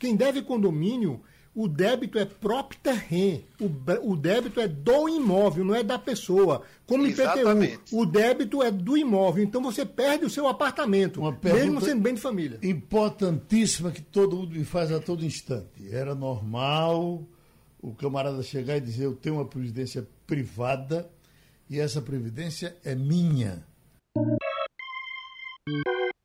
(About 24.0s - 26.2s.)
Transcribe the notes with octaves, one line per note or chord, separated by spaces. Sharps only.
A#2 D4 D#4
C#5 D#5 E5 C#6 E6
C6
D3 C#6 G6
F#4 B4 G5 C6